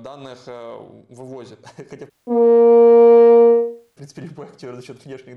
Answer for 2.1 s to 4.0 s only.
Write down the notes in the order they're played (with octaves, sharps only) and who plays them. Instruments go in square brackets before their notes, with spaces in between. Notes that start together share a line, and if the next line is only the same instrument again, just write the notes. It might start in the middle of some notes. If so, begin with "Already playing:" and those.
[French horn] A#3